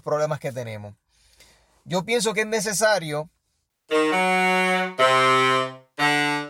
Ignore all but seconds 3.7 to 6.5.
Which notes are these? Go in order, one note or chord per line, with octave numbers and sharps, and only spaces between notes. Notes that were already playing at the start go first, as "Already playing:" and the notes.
D#3
F#3
C3
D3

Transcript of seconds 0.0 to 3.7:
problemas que tenemos. Yo pienso que es necesario